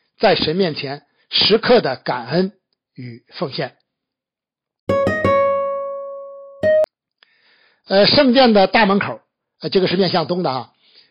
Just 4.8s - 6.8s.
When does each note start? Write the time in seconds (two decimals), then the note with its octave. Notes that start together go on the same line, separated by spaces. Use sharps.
4.89 C#5
5.07 D#5
5.24 C#5
6.63 D#5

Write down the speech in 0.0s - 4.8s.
在神面前时刻的感恩与奉献。